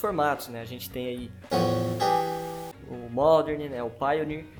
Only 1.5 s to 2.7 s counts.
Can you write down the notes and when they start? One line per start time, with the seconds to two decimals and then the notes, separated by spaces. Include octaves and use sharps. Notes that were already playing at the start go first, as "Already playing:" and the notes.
1.52 E2 A2 F3 B3 C#5
2.00 E3 D4 G4 G#4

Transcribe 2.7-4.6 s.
o Modern, né? o Pioneer,